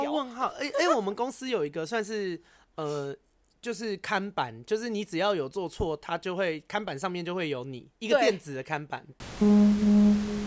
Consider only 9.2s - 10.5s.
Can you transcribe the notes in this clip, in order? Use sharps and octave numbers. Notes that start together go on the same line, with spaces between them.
G#3
G#3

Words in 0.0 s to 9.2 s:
超问号，哎哎，我们公司有一个算是呃，就是看板，就是你只要有做错，他就会看板上面就会有你一个电子的看板。